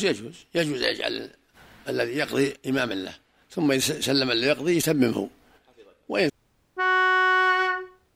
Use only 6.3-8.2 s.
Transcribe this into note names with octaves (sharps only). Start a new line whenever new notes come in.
F#4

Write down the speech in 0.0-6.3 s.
يجوز يجوز يجعل الذي يقضي إماما له ثم سلم اللي يقضي يتممه. وإن